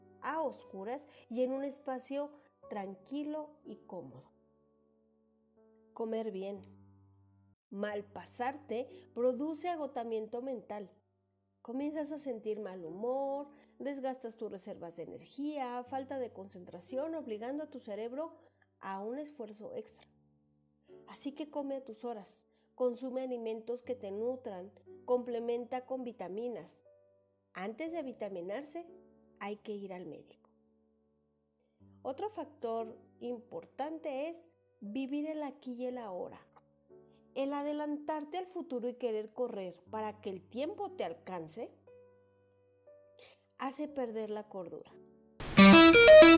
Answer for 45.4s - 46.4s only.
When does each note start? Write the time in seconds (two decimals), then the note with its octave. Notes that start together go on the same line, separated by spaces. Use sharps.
45.58 G3
45.73 E4
45.95 A#4
46.08 D#5
46.22 E4